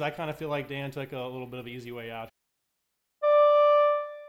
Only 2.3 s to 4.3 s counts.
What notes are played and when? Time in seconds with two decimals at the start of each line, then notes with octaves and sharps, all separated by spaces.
3.23 D5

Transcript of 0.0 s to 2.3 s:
I kind of feel like Dan took a little bit of an easy way out